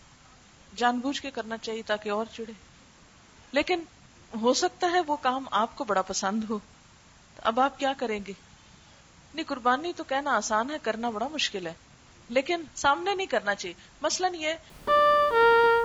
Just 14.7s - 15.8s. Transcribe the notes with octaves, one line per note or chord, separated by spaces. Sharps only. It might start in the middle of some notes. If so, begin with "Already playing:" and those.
D5
A#4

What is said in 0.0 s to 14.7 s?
جان بوجھ کے کرنا چاہیے تاکہ اور چڑے لیکن ہو سکتا ہے وہ کام آپ کو بڑا پسند ہو۔ اب آپ کیا کریں گے؟ نہیں، قربانی تو کہنا آسان ہے، کرنا بڑا مشکل ہے۔ لیکن سامنے نہیں کرنا چاہیے۔ مثلاً یہ